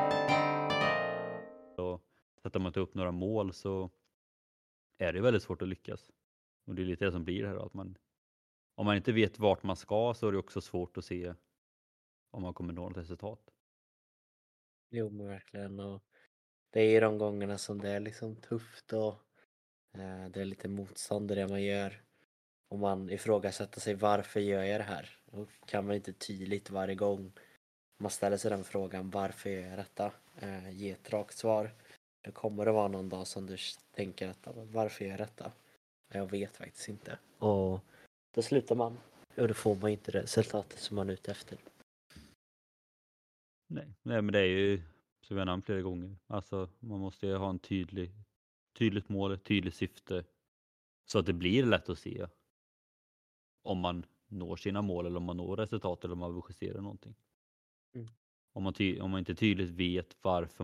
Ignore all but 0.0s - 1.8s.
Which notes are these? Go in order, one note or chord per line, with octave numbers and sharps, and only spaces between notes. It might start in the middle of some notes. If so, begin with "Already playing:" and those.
Already playing: D3 G3 C4 D#4
A5
D3 G3 C4 D#4 G5
D5
A#2 F3 A3 D#5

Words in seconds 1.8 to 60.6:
och sätter man inte upp några mål så är det väldigt svårt att lyckas. Och det är lite det som blir här att man om man inte vet vart man ska så är det också svårt att se om man kommer nå något resultat. Jo men verkligen och det är ju de gångerna som det är liksom tufft och eh, det är lite motstånd i det man gör. Och man ifrågasätter sig varför gör jag det här? Då kan man inte tydligt varje gång man ställer sig den frågan varför gör jag detta? Eh, ge ett rakt svar. Då kommer det vara någon dag som du tänker att varför gör jag detta? Jag vet faktiskt inte. Och då slutar man. Och då får man inte resultatet som man är ute efter. Nej, nej men det är ju som jag nämnt flera gånger. Alltså man måste ju ha en tydlig, tydligt mål, ett tydligt syfte. Så att det blir lätt att se om man når sina mål eller om man når resultat eller om man vill justera någonting. Mm. Om, man om man inte tydligt vet varför